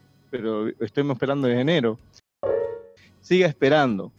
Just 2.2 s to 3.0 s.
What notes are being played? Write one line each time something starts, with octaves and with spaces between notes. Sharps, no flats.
A4 A#4 C#5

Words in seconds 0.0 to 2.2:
Pero estoy esperando desde enero.